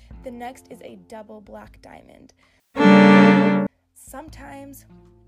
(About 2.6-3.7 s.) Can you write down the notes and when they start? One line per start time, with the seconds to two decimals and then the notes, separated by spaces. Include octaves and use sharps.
2.78 C#3 G3 A#3 C#4 D4 A4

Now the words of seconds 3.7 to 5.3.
Sometimes